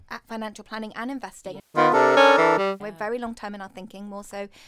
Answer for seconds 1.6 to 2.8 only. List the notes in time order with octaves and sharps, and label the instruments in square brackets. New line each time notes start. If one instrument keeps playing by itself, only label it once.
[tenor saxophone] D#3 [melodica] B3 F4
[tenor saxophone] C3 [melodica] D4 A4 A#4
[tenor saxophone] C#4
E3
G3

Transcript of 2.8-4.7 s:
We're very long term in our thinking, more so